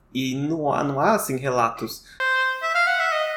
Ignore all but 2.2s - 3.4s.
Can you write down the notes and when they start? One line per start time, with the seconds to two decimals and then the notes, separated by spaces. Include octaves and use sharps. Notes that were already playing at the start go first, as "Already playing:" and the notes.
Already playing: C5
2.62 E5
2.75 F5
2.87 F#5
3.00 E5
3.12 D#5